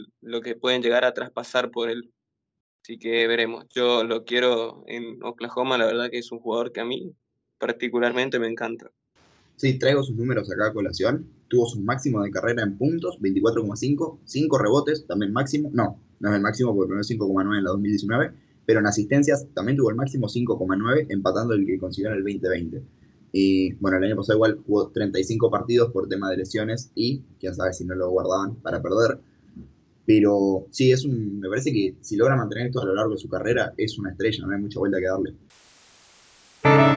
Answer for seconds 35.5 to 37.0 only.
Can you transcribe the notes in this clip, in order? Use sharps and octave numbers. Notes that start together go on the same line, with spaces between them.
C#3 D4 D#4 A4
E5